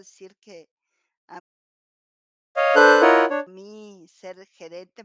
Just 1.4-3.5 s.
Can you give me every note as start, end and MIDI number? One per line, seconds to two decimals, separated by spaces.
2.56 2.75 73
2.56 2.75 75
2.56 2.75 77
2.76 3.02 62
2.76 3.02 69
2.76 3.02 71
2.76 3.02 72
2.76 3.02 90
2.76 3.02 91
3.02 3.25 64
3.02 3.25 65
3.02 3.25 70
3.02 3.25 73
3.02 3.25 75
3.02 3.25 78
3.30 3.39 62
3.30 3.39 73